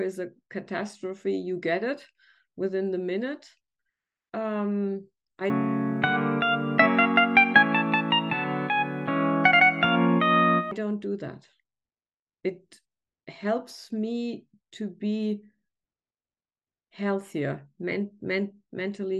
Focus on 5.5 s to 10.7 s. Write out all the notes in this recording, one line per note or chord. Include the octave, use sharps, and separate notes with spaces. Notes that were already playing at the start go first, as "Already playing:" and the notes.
Already playing: C#3 F#3 A3 C#4
D3 G3 A#3 F#5
F5
F#3 A#3 C#4 E5
F5
F5
G5
E3 A3 C#4 G#5
A5
A5
A#5
D3 F#3 B3 A5
G#5
E3 G#3 C#4
F#5
F5
F#5
F3 A#3 C#4 F5
D#5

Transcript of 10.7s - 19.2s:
don't do that. It helps me to be healthier, men- men- mentally